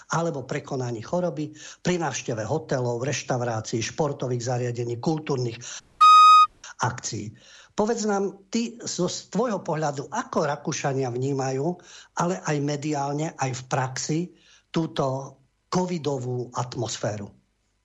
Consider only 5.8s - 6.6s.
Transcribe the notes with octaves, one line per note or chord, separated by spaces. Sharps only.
D#6